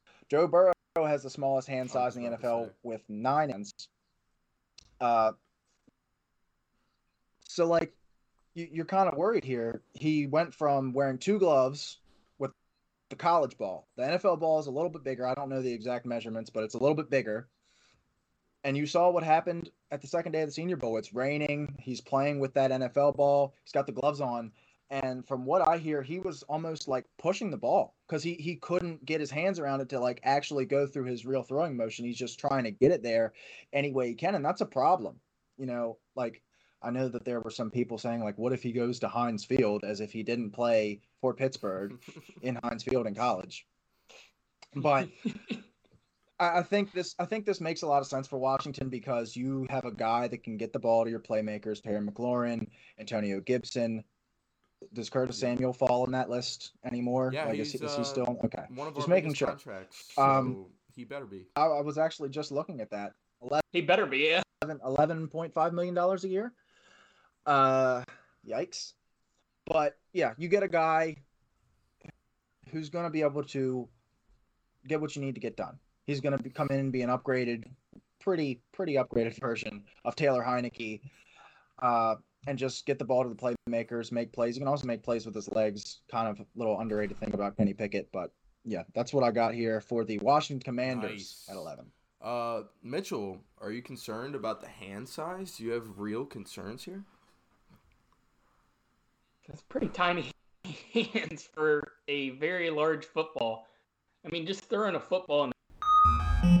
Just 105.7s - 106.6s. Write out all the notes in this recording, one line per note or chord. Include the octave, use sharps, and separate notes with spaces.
D#6
D#2
G1
F3